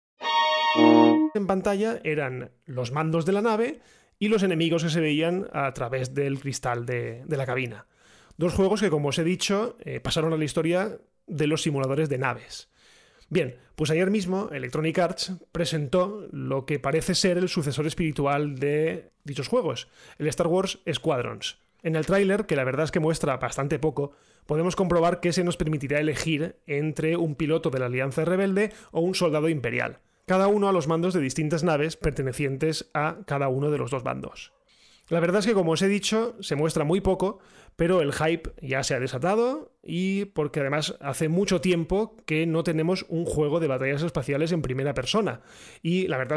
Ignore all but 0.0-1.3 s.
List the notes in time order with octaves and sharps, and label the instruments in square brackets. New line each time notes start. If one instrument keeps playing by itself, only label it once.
[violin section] D#5 A#5 C#6
[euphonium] A#2 [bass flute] D#4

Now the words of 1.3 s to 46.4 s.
en pantalla eran los mandos de la nave y los enemigos que se veían a través del cristal de, la cabina. Dos juegos que, como os he dicho, eh, pasaron a la historia de los simuladores de naves. Bien, pues ayer mismo Electronic Arts presentó lo que parece ser el sucesor espiritual de dichos juegos, el Star Wars Squadrons. En el tráiler, que la verdad es que muestra bastante poco, podemos comprobar que se nos permitirá elegir entre un piloto de la Alianza Rebelde o un soldado imperial cada uno a los mandos de distintas naves pertenecientes a cada uno de los dos bandos. La verdad es que, como os he dicho, se muestra muy poco, pero el hype ya se ha desatado y porque además hace mucho tiempo que no tenemos un juego de batallas espaciales en primera persona, y la verdad